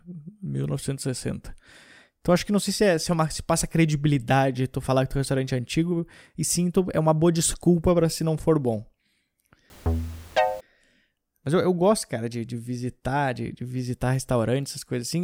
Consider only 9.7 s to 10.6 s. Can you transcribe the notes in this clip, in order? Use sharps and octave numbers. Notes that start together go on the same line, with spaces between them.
E2
C5 D#5 F#5 A5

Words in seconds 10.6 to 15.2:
Mas eu, eu gosto, cara, de, de visitar, de, de visitar restaurantes, essas coisas assim.